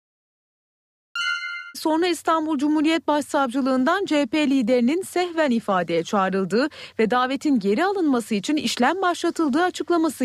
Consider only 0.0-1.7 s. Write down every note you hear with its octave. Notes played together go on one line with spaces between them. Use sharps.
F6 F#6 C7